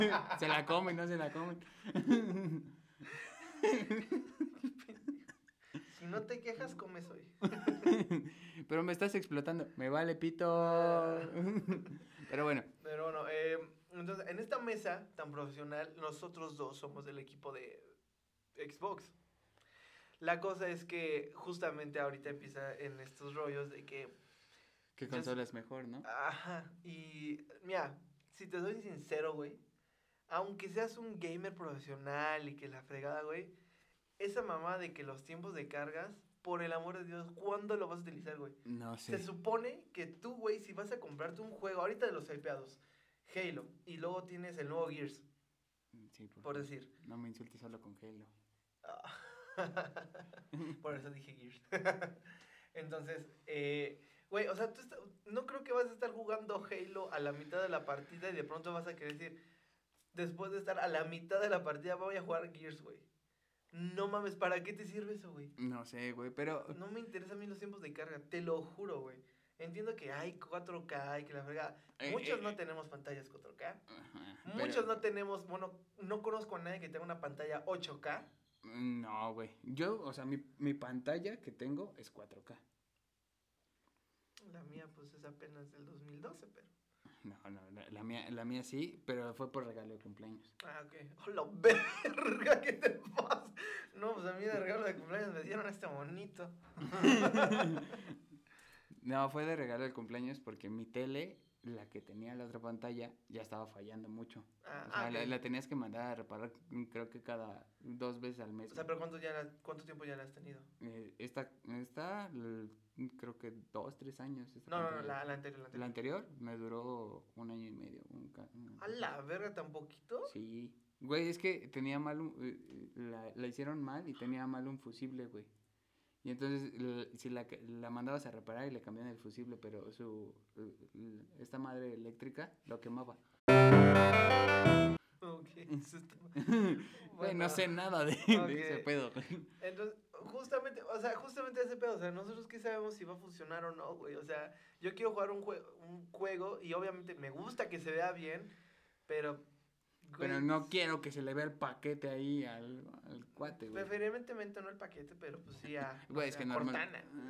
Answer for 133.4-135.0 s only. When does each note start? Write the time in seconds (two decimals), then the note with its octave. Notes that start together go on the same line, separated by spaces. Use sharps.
133.48 C3 G3
133.71 G2 D3
133.95 G3
134.13 A3
134.30 C4
134.48 D4
134.65 E2 E4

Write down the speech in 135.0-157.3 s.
Ok, eso está... Güey, no sé nada de ese pedo. Entonces, justamente, o sea, justamente ese pedo, o sea, nosotros qué sabemos si va a funcionar o no, güey. O sea, yo quiero jugar un, jue- un juego y obviamente me gusta que se vea bien, pero Pero no quiero que se le vea el paquete ahí al, al cuate, güey. Preferiblemente no el paquete, pero pues sí a, Güey, es sea, que normal- Cortana.